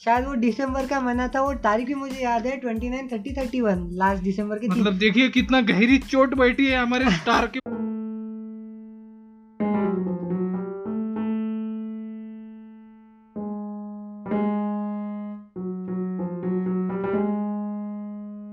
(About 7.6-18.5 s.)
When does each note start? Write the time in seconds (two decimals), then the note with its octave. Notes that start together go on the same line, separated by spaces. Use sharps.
7.66 A#3
7.72 A3
9.60 G#3
9.74 G3
9.83 F#3
9.97 F#3
10.07 F3
10.23 F3
10.30 F#3
10.54 G3
10.85 A3
11.16 A3
13.36 G#3
14.26 G3
14.31 G#3
15.56 F#3
15.88 F#3
16.19 F3
16.43 F#3
16.66 F#3
16.89 G3
17.04 G3
17.13 G#3